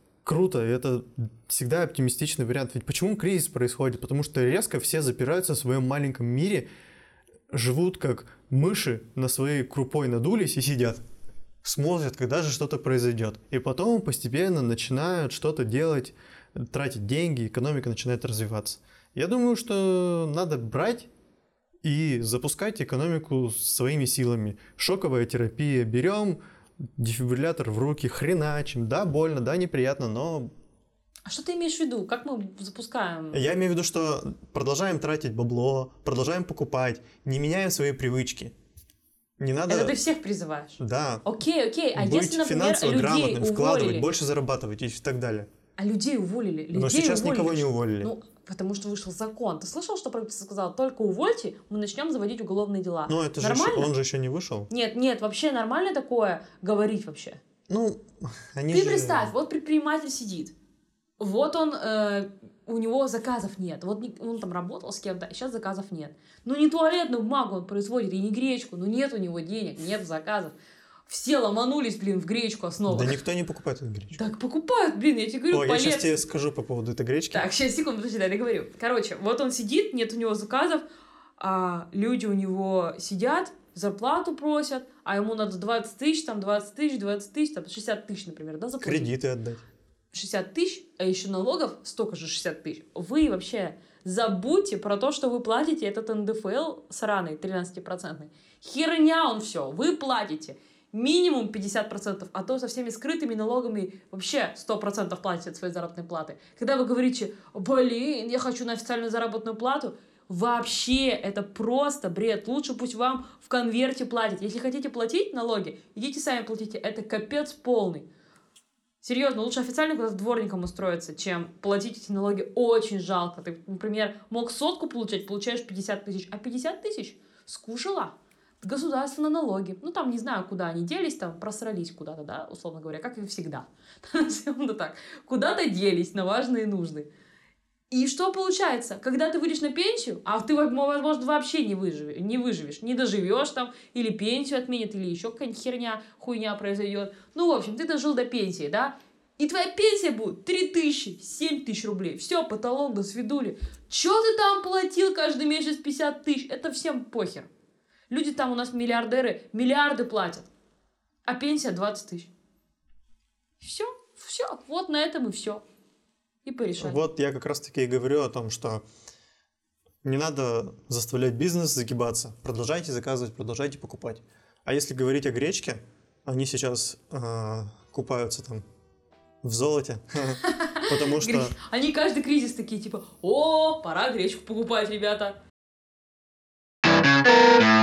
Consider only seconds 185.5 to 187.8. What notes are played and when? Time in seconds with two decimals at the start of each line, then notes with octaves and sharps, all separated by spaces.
186.85 G2 E3
187.04 C#3
187.25 B3 A#4
187.60 A2